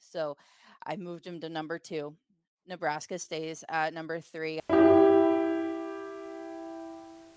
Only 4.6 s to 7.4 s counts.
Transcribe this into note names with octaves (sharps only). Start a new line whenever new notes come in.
E4 G4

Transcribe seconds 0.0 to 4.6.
So I moved them to number two. Nebraska stays at number three.